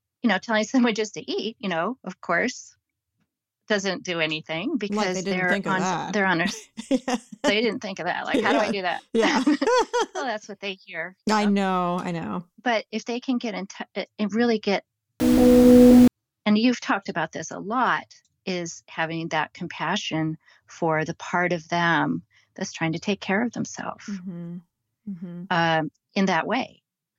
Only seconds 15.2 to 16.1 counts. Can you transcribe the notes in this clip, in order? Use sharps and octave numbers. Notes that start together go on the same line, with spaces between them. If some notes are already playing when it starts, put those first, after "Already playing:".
Already playing: B3 D#4
B3
B3
B3